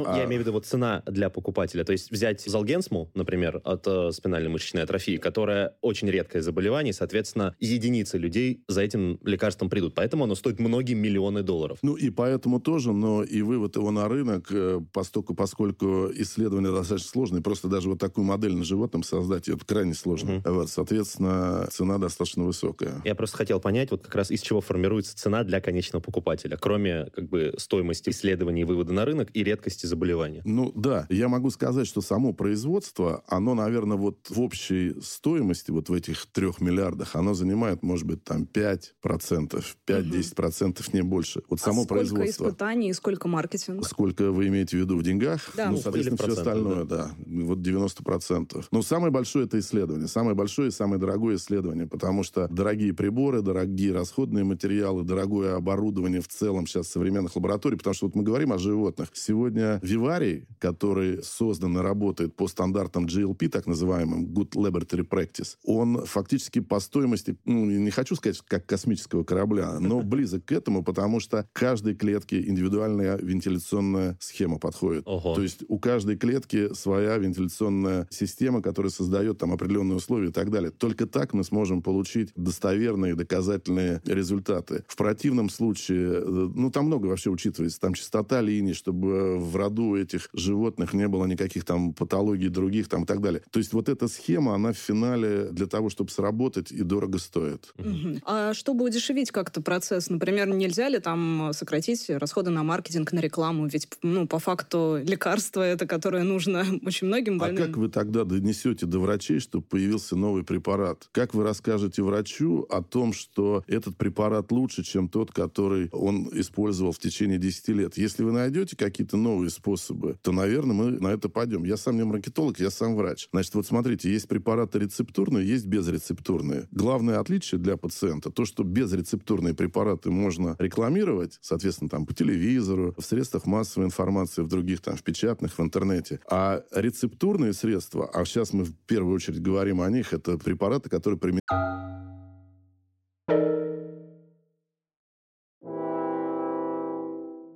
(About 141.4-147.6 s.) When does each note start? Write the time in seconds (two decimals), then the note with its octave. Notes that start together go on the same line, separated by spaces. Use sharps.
141.48 F#2 C#4 E5 G5 D#6 F6
143.28 E3 D#4 A4 A#4 D5 D#5
145.64 A#2 E3 C4 E4 G4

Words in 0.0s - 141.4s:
Ну, а... Я имею в виду вот цена для покупателя. То есть взять Залгенсму, например, от э, спинальной мышечной атрофии, которая очень редкое заболевание, и, соответственно, единицы людей за этим лекарством придут. Поэтому оно стоит многие миллионы долларов. Ну, и поэтому тоже, но и вывод его на рынок, э, поскольку, поскольку исследование достаточно сложное, просто даже вот такую модель на животном создать, это крайне сложно. Угу. Вот, соответственно, цена достаточно высокая. Я просто хотел понять, вот как раз из чего формируется цена для конечного покупателя, кроме как бы стоимости исследований и вывода на рынок и редкости заболевания. Ну да, я могу сказать, что само производство, оно, наверное, вот в общей стоимости, вот в этих трех миллиардах, оно занимает, может быть, там 5%, 5-10%, угу. не больше. Вот а само сколько производство. испытаний и сколько маркетинга? Сколько вы имеете в виду в деньгах? Да. Ну, Ну, соответственно, все остальное, да. да. Вот 90%. Но самое большое это исследование. Самое большое и самое дорогое исследование, потому что дорогие приборы, дорогие расходные материалы, дорогое оборудование в целом сейчас современных лабораторий, потому что вот мы говорим о животных. Сегодня виварий, который создан и работает по стандартам GLP, так называемым Good Laboratory Practice, он фактически по стоимости, ну, не хочу сказать, как космического корабля, но близок к этому, потому что каждой клетке индивидуальная вентиляционная схема подходит. Ого. То есть у каждой клетки своя вентиляционная система, которая создает там определенные условия и так далее. Только так мы сможем получить достоверные доказательные результаты. В противном случае, э, ну, там много вообще учитывается. Там частота линий, чтобы в роду этих животных не было никаких там патологий других там и так далее. То есть вот эта схема, она в финале для того, чтобы сработать, и дорого стоит. Угу. А чтобы удешевить как-то процесс, например, нельзя ли там сократить расходы на маркетинг, на рекламу? Ведь, ну, по факту лекарство это, которое нужно очень многим больным. А как вы тогда донесете до врачей, что появился новый препарат? Как вы расскажете врачу о том, что этот препарат лучше, чем тот, который он использовал в течение 10 лет? Если вы найдете какие-то новые способы, то, наверное, мы на это пойдем. Я сам не маркетолог, я сам врач. Значит, вот смотрите, есть препараты рецептурные, есть безрецептурные. Главное отличие для пациента то, что безрецептурные препараты можно рекламировать, соответственно, там по телевизору, в средствах массовой информации, в других там, в печатных, в интернете. А рецептурные средства, а сейчас мы в первую очередь говорим о них, это препараты, которые